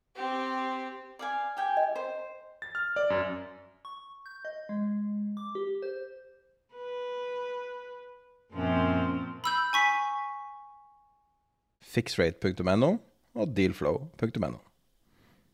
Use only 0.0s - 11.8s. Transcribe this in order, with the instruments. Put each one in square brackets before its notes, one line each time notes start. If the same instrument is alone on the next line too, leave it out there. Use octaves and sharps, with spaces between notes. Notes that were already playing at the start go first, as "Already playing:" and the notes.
[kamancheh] C4 G4
[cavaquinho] D5 F5 G#5
G4 G5 G#5
[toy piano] D#5
[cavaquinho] C5
[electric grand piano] A6
F6
D5
F#2
[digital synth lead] C#6
G6
D#5
G#3
D6
G4
C5
[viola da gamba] B4
[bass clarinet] F#2 [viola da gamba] A#2 F3 C4
[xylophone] B5 E6 G6
G#5 C#6 B6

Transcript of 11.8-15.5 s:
fixrate.no og dealflow.no.